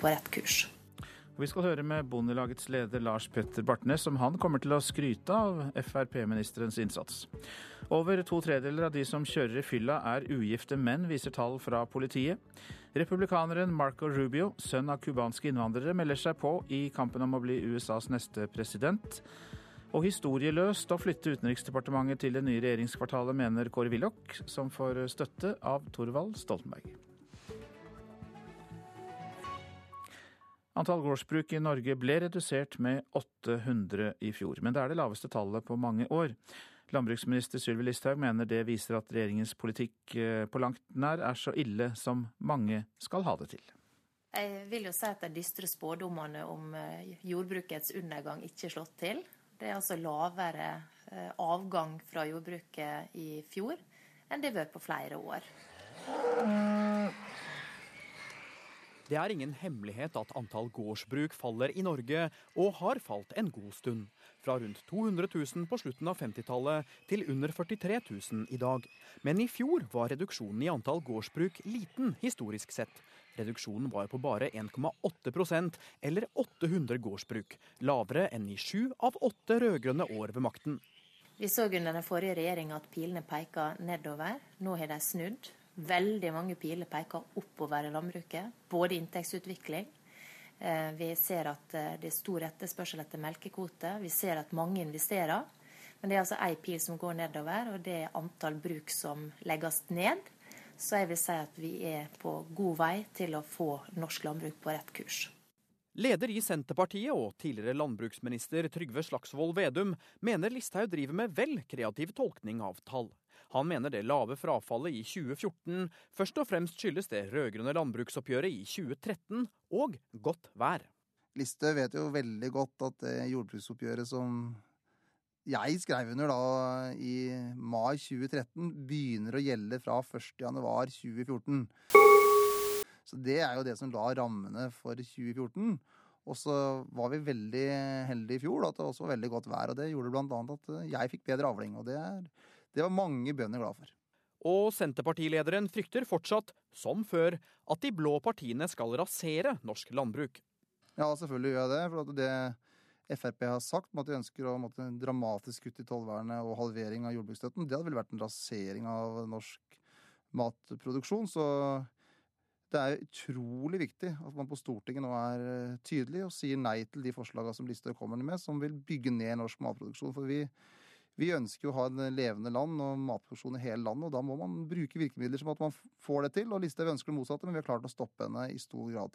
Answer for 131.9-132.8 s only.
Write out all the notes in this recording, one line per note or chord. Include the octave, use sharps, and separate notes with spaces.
G#4